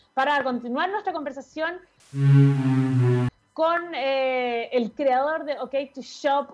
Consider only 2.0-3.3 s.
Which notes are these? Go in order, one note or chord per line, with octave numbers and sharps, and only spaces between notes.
C#3
C3
B2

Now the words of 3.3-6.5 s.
con eh, el creador de OK to Shop.